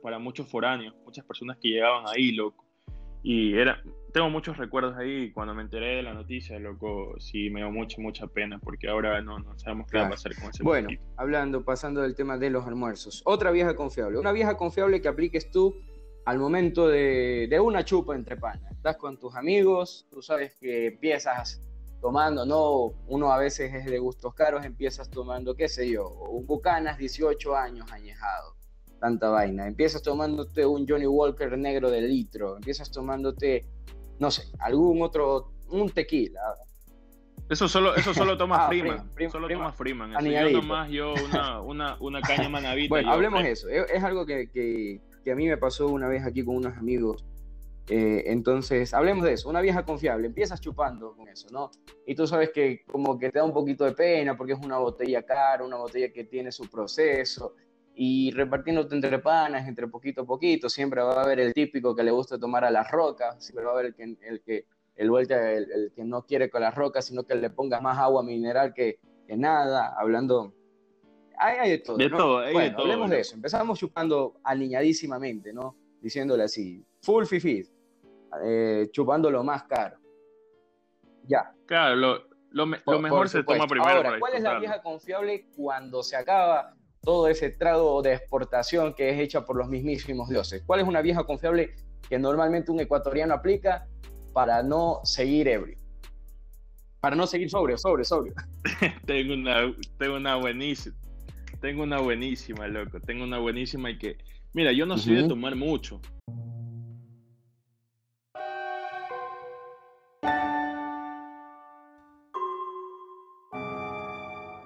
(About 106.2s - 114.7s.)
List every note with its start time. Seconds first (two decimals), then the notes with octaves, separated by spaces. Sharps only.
106.28 A#2
108.35 F#4 D#5 F#5 G5
109.10 B4 C6
110.23 D4 F#5 A5 A6
112.34 F#4 B5 C6 D6
113.53 G1 C2 F2 G#4 D#5 F#5 D6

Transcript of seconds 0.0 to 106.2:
para muchos foráneos, muchas personas que llegaban ahí, loco. Y era, tengo muchos recuerdos ahí. Cuando me enteré de la noticia, loco, sí me dio mucha, mucha pena porque ahora no, no sabemos qué va a pasar con ese Bueno, hablando, pasando del tema de los almuerzos. Otra vieja confiable. Una vieja confiable que apliques tú al momento de, de una chupa entre panas. Estás con tus amigos, tú sabes que empiezas tomando, no, uno a veces es de gustos caros, empiezas tomando, qué sé yo, un Bucanas 18 años añejado tanta vaina. Empiezas tomándote un Johnny Walker negro de litro, empiezas tomándote, no sé, algún otro, un tequila. Eso solo, eso solo toma ah, Freeman. solo toma Freeman. yo nomás yo una, una, una caña manavita. bueno, hablemos de eso. Es, algo que, que, que, a mí me pasó una vez aquí con unos amigos. Eh, entonces, hablemos de eso. Una vieja confiable. Empiezas chupando con eso, ¿no? Y tú sabes que como que te da un poquito de pena porque es una botella cara, una botella que tiene su proceso y repartiéndote entre panas, entre poquito a poquito, siempre va a haber el típico que le gusta tomar a las rocas, siempre va a haber el que, el que, el, vuelta, el, que no quiere con las rocas, sino que le pongas más agua mineral que, que nada, hablando... Hay, de todo. De todo, bueno, hablemos de eso. Empezamos chupando aliñadísimamente, ¿no? Diciéndole así, full fifi, eh, chupando lo más caro. Ya. Claro, lo, lo, mejor se toma primero. Ahora, ¿cuál es la vieja confiable cuando se acaba todo ese trago de exportación que es hecha por los mismísimos dioses. ¿Cuál es una vieja confiable que normalmente un ecuatoriano aplica para no seguir ebrio? Para no seguir sobrio, sobrio, sobrio. tengo, una, tengo una buenísima. Tengo una buenísima, loco. Tengo una buenísima y que. Mira, yo no soy de tomar mucho.